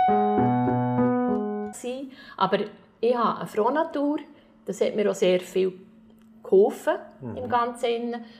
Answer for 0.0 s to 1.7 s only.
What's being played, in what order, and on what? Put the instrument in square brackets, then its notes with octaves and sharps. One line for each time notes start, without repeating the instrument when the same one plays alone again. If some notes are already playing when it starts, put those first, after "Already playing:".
Already playing: [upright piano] F#5
G#3
B2
B2
B3
G#3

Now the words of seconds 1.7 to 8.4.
sein. Aber ich habe eine Frohnatur. Das hat mir auch sehr viel geholfen mhm. im Ganzen.